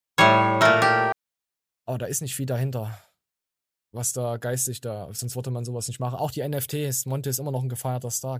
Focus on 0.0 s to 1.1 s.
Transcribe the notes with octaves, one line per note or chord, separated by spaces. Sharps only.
A2 G3 C#5
A#2 A3 A#4
G4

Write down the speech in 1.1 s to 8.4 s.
Aber da ist nicht viel dahinter. Was da geistig da, sonst würde man sowas nicht machen. Auch die NFTs, Monte ist immer noch ein gefeierter Star.